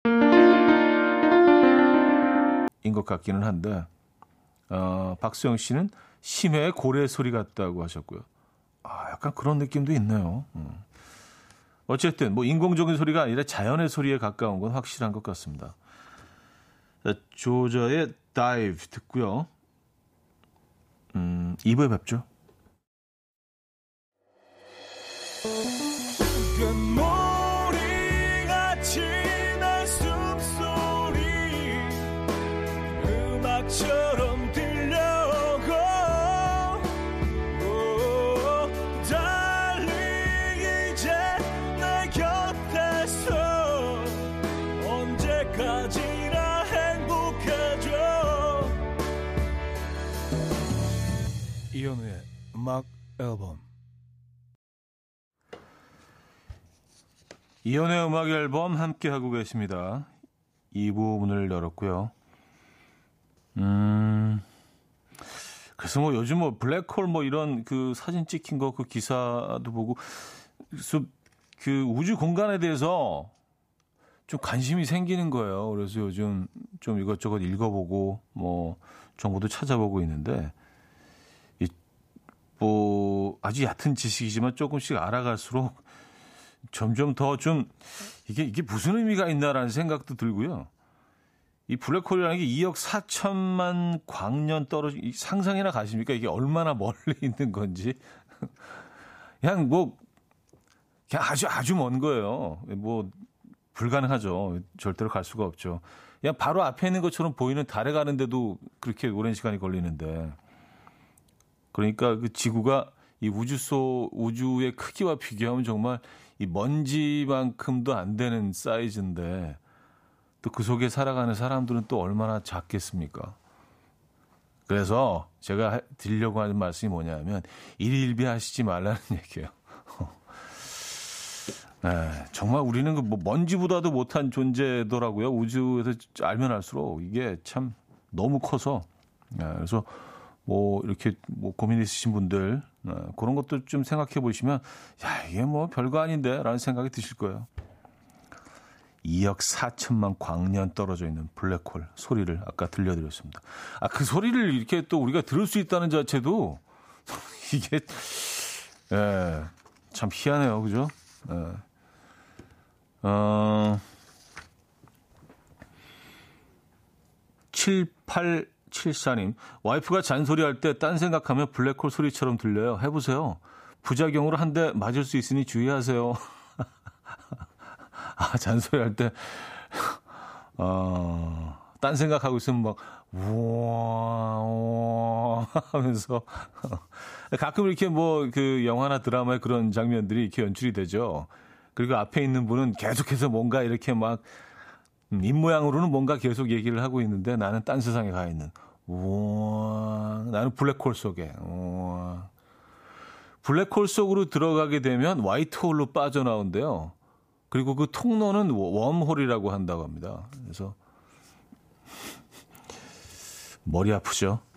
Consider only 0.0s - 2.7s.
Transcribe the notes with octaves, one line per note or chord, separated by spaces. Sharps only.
A#3
D4
F4
D#4
F4
D#4
D#4
F4
D4
C4
D4
D#4
D4
C4
D4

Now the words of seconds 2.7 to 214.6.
것 같기는 한데, 어, 박수영 씨는 심해의 고래 소리 같다고 하셨고요. 아, 약간 그런 느낌도 있네요. 음. 어쨌든 뭐 인공적인 소리가 아니라 자연의 소리에 가까운 건 확실한 것 같습니다. 조저의 Dive 듣고요. 음, 2부에 뵙죠. 음악 앨범 이현우의 음악 앨범 함께 하고 계십니다. 2부 문을 열었고요. 음. 그래서 뭐 요즘 뭐 블랙홀 뭐 이런 그 사진 찍힌 거 그 기사도 보고 그 우주 공간에 대해서 좀 관심이 생기는 거예요. 그래서 요즘 좀 이것저것 읽어보고 뭐 정보도 찾아보고 있는데 뭐 아주 얕은 지식이지만 조금씩 알아갈수록 점점 더 좀 이게 이게 무슨 의미가 있나라는 생각도 들고요. 이 블랙홀이라는 게 2억 4천만 광년 떨어지 상상이나 가십니까? 이게 얼마나 멀리 있는 건지. 그냥 뭐 그냥 아주 아주 먼 거예요. 뭐 불가능하죠. 절대로 갈 수가 없죠. 그냥 바로 앞에 있는 것처럼 보이는 달에 가는데도 그렇게 오랜 시간이 걸리는데 그러니까 그 지구가 이 우주 속 우주의 크기와 비교하면 정말 이 먼지만큼도 안 되는 사이즈인데 또 그 속에 살아가는 사람들은 또 얼마나 작겠습니까? 그래서 제가 드리려고 하는 말씀이 뭐냐면 일일비 하시지 말라는 얘기예요. 네, 정말 우리는 그 뭐 먼지보다도 못한 존재더라고요. 우주에서 알면 알수록 이게 참 너무 커서. 네, 그래서 뭐 이렇게 뭐 고민 있으신 분들 네, 그런 것도 좀 생각해 보시면 야 이게 뭐 별거 아닌데라는 생각이 드실 거예요. 2억 4천만 광년 떨어져 있는 블랙홀 소리를 아까 들려드렸습니다. 아, 그 소리를 이렇게 또 우리가 들을 수 있다는 자체도 이게, 예, 참 희한해요. 그죠? 예. 어, 7874님, 와이프가 잔소리할 때 딴 생각하면 블랙홀 소리처럼 들려요. 해보세요. 부작용으로 한 대 맞을 수 있으니 주의하세요. 아, 잔소리할 때, 어, 딴 생각하고 있으면 막, 우와, 우와 하면서. 가끔 이렇게 뭐, 그 영화나 드라마의 그런 장면들이 이렇게 연출이 되죠. 그리고 앞에 있는 분은 계속해서 뭔가 이렇게 막, 음, 입모양으로는 뭔가 계속 얘기를 하고 있는데 나는 딴 세상에 가 있는. 우와, 나는 블랙홀 속에. 우와. 블랙홀 속으로 들어가게 되면 화이트홀로 빠져나온대요. 그리고 그 통로는 웜홀이라고 한다고 합니다. 그래서 머리 아프죠.